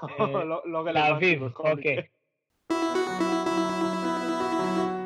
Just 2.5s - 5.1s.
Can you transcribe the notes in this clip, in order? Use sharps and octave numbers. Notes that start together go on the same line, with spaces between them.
E4 F#4
B3
F#4
F#3
E4
F#4
F#3 E4
F#3
F#3
B3
B3
F#4
F#3
F#4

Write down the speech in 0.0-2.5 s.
רלוונטי. לאביב, אוקיי.